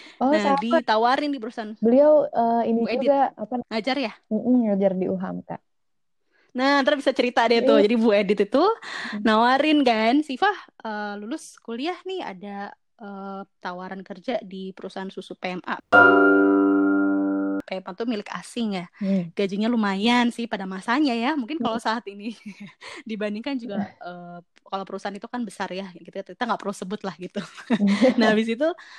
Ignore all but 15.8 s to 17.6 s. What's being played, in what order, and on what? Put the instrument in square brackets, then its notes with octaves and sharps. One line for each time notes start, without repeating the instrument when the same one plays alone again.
[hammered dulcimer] G2 F5